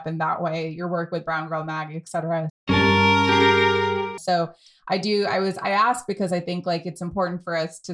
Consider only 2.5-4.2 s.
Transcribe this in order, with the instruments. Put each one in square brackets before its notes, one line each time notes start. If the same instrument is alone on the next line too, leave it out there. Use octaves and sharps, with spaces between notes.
[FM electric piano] G2 G3 [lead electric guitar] C#4 A5 [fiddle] A#4
[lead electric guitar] G4 G#4